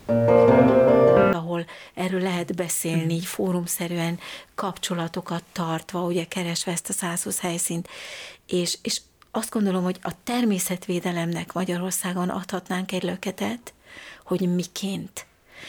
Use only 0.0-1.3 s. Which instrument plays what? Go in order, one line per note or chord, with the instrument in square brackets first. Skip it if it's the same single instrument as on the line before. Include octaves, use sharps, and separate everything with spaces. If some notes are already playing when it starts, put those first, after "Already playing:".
[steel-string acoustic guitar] A#2
[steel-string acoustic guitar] F3 [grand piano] A#3
[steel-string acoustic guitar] C3 [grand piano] A#3
[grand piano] C4
[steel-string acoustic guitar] C3
[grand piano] A#3 [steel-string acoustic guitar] D4
[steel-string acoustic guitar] F3
[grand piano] G3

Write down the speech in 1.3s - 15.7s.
ahol erről lehet beszélni, így fórumszerűen kapcsolatokat tartva, ugye keresve ezt a 120 helyszínt, és, és azt gondolom, hogy a természetvédelemnek Magyarországon adhatnánk egy löketet, hogy miként.